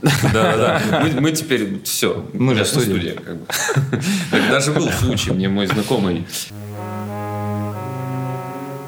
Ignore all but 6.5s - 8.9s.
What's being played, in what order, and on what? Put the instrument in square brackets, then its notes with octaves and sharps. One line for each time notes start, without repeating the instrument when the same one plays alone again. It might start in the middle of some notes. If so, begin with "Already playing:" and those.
Already playing: [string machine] G#2
[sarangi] F#3
G#3
[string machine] C3 [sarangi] F#3
[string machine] C3
C#3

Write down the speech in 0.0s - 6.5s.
Да, да, да. Мы, теперь все. Мы же студия. как бы. Так Даже был случай, мне мой знакомый,